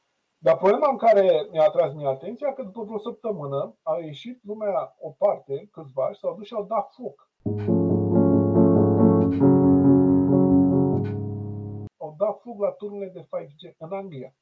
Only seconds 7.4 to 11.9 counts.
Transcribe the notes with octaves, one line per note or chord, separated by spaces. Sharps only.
G#2
F3 A3 C#4
G#2
F3 A3 C#4
G#2
F3 A3 C#4
G#2
F3 A3 C#4
F#2
C#3 F#3
F#2
C#3 F#3
F#2
C#3 F#3
F#2
C#3 F#3
G#2